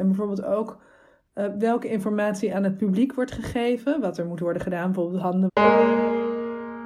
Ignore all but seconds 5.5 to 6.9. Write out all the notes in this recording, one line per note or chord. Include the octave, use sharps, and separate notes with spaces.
G#3
A#3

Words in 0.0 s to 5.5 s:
En bijvoorbeeld ook uh, welke informatie aan het publiek wordt gegeven, wat er moet worden gedaan, bijvoorbeeld handen